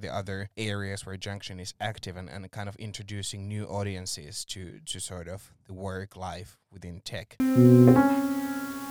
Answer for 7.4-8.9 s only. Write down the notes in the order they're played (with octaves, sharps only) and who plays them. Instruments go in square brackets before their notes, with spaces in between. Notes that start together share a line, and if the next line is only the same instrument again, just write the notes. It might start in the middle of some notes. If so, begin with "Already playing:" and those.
Already playing: [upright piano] C4
[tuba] B2
[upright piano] C4
C#4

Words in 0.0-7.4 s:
the other areas where Junction is active and, and kind of introducing new audiences to, to sort of the work life within tech.